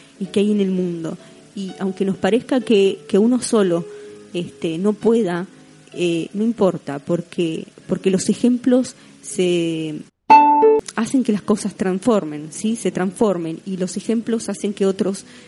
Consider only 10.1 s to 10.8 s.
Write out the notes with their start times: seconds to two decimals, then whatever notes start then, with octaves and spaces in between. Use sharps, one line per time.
10.30 D4 A5
10.62 A4